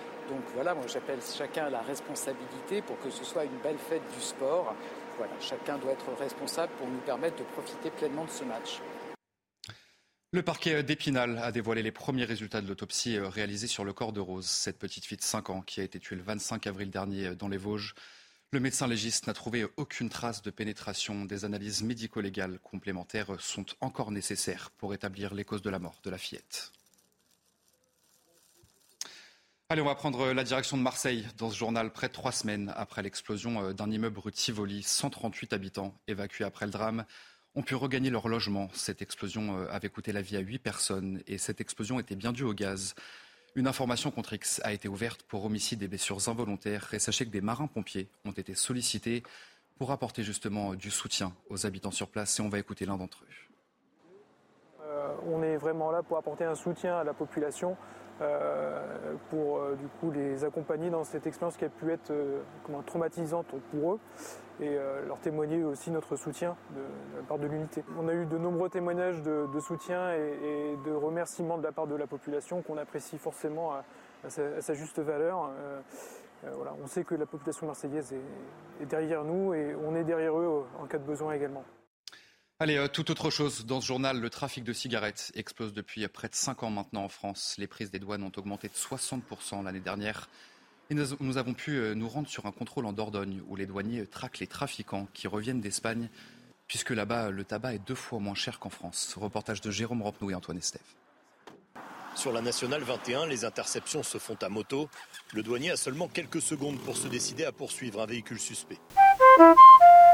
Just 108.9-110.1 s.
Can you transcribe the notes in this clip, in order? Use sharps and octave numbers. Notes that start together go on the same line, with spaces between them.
G5
C5
E4
C6
F5